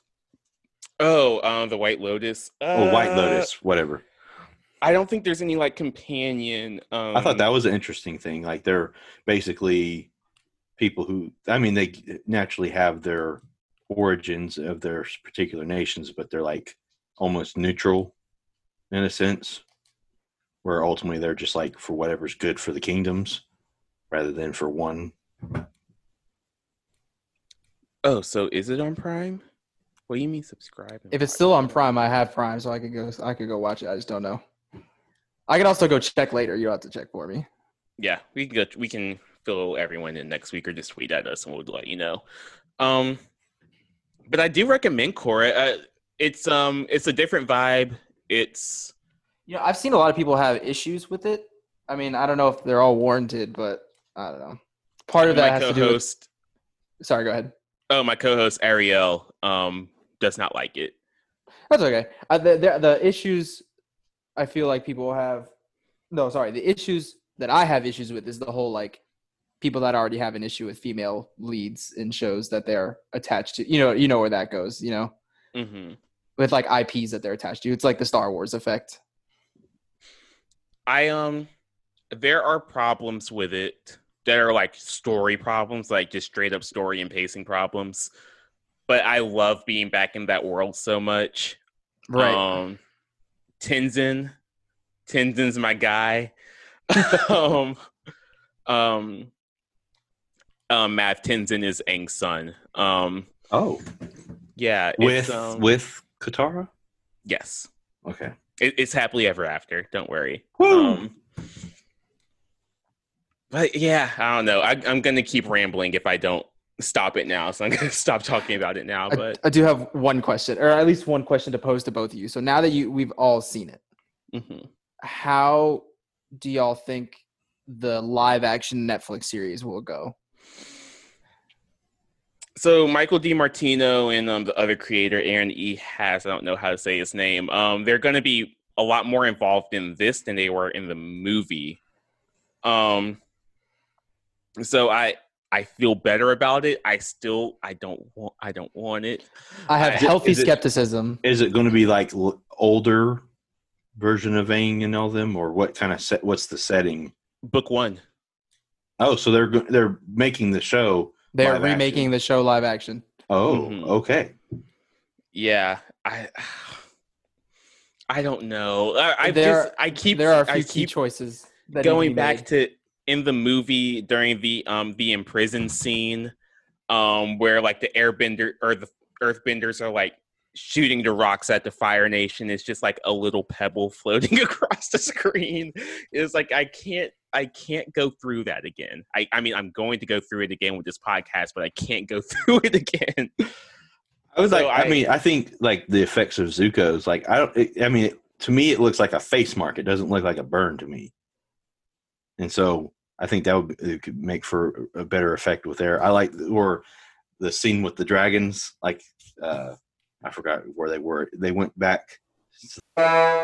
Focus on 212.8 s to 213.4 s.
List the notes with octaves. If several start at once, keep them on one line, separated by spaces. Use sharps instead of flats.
E3